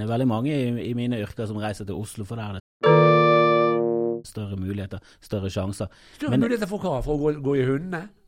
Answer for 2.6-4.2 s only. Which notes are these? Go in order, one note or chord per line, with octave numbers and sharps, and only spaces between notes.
A#2 D#3 A4 D5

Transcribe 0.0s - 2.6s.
Det er veldig mange i, i mine yrker som reiser til Oslo, for der er